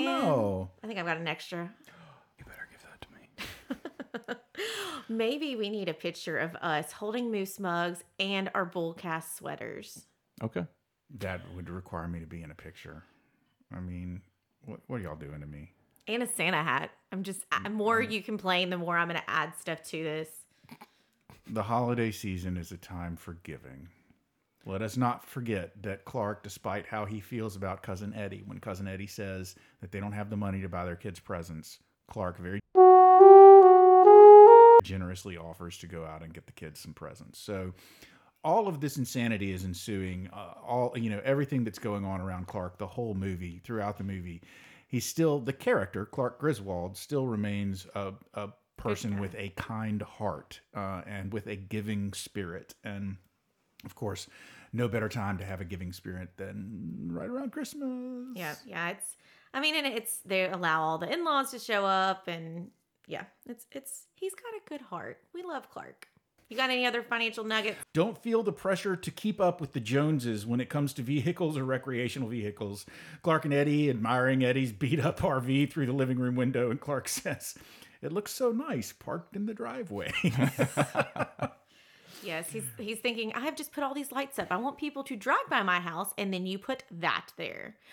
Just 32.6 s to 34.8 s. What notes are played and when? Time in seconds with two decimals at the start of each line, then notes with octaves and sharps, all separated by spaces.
32.77 F#4
33.20 G4
33.62 F#4
34.05 G#4
34.47 A#4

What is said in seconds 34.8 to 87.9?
generously offers to go out and get the kids some presents. So all of this insanity is ensuing. Uh, all you know, everything that's going on around Clark, the whole movie, throughout the movie, he's still the character. Clark Griswold still remains a, a person with a kind heart uh, and with a giving spirit, and of course, no better time to have a giving spirit than right around Christmas. Yeah, yeah. It's. I mean, and it's they allow all the in-laws to show up, and yeah, it's it's he's got a good heart. We love Clark. You got any other financial nuggets? Don't feel the pressure to keep up with the Joneses when it comes to vehicles or recreational vehicles. Clark and Eddie admiring Eddie's beat up RV through the living room window, and Clark says, It looks so nice parked in the driveway. Yes, he's he's thinking, I've just put all these lights up. I want people to drive by my house, and then you put that there.